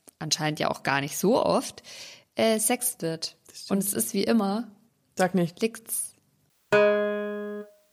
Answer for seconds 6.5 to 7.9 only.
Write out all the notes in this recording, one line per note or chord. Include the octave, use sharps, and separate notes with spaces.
G#3